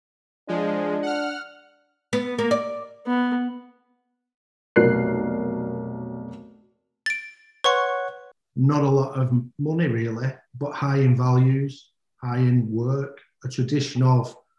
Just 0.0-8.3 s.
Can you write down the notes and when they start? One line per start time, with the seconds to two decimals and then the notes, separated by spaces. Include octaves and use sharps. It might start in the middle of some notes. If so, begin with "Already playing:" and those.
0.48 F3 G#3 D4
1.03 F#5 F6
2.13 B3
2.38 A#3
2.51 D5
3.07 B3
4.76 F1 B1 A#4 D5 F#6 C7
7.06 A6 D7
7.64 B4 C#5 F#5 C6 C#6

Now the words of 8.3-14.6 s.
not a lot of money really, but high in values, high in work. A tradition of